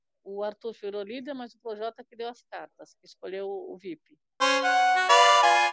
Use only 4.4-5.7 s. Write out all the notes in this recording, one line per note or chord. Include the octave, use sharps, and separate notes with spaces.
C#4 C5
F#5
F#4
B4 D5 F5
F4 G#5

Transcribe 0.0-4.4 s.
O Arthur virou líder, mas o Projota que deu as cartas, que escolheu o VIP.